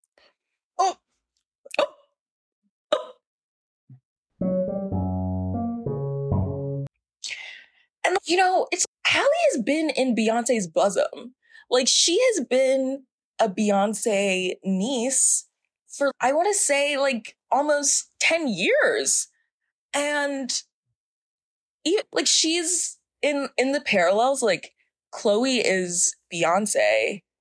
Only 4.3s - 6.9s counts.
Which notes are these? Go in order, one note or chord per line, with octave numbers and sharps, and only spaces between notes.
F#3
G3
F#2
A#3
C#3
F#2
C#3